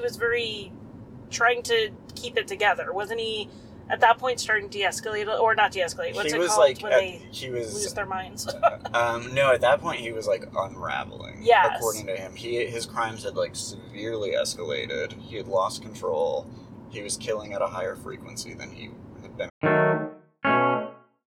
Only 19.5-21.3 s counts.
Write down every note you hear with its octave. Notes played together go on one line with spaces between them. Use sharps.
D#3 F#3 A3
B2 A3 C#4